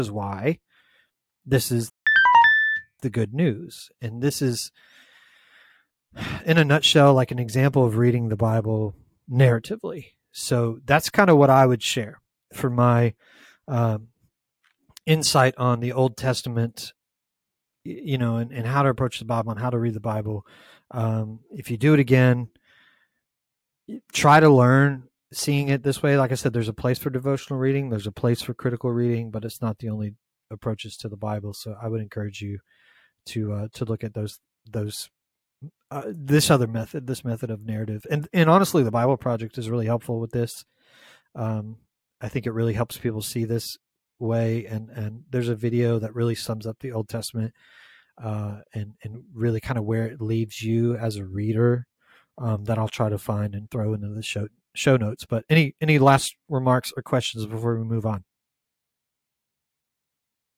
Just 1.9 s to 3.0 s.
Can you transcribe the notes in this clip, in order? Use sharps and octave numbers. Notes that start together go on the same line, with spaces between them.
A6
G6
B5
A#5
A6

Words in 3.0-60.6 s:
the good news. And this is, in a nutshell, like an example of reading the Bible narratively. So that's kind of what I would share for my um, insight on the Old Testament, you know, and, and, how to approach the Bible and how to read the Bible. Um, if you do it again, try to learn seeing it this way. Like I said, there's a place for devotional reading, there's a place for critical reading, but it's not the only approaches to the Bible. So I would encourage you to uh, to look at those those uh, this other method, this method of narrative, and and honestly, the Bible Project is really helpful with this. Um, I think it really helps people see this way, and and there's a video that really sums up the Old Testament, uh, and and really kind of where it leaves you as a reader. Um, that I'll try to find and throw into the show show notes. But any any last remarks or questions before we move on?